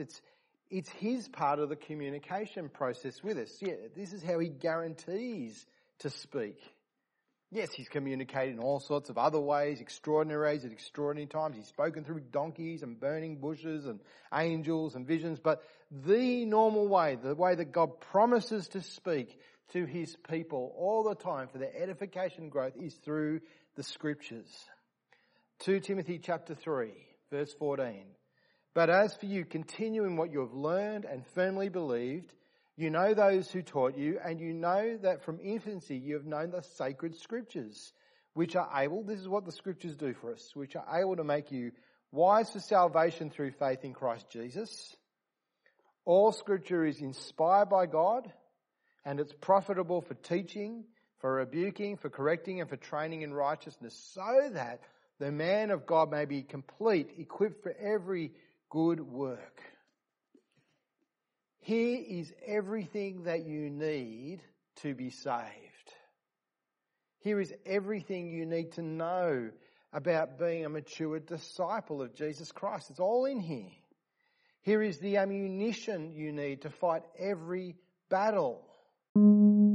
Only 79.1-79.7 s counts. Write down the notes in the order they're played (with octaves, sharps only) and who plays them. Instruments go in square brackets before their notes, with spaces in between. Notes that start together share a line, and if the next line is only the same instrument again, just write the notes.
[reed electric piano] G#3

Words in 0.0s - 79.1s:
It's, it's His part of the communication process with us. Yeah, this is how He guarantees to speak. Yes, He's communicated in all sorts of other ways, extraordinary ways at extraordinary times. He's spoken through donkeys and burning bushes and angels and visions, but the normal way, the way that God promises to speak to His people all the time for their edification and growth is through the scriptures. 2 Timothy chapter 3 verse 14. But as for you, continue in what you have learned and firmly believed. You know those who taught you, and you know that from infancy you have known the sacred scriptures, which are able, this is what the scriptures do for us, which are able to make you wise for salvation through faith in Christ Jesus. All scripture is inspired by God, and it's profitable for teaching, for rebuking, for correcting, and for training in righteousness, so that the man of God may be complete, equipped for every good work. Here is everything that you need to be saved. Here is everything you need to know about being a mature disciple of Jesus Christ. It's all in here. Here is the ammunition you need to fight every battle.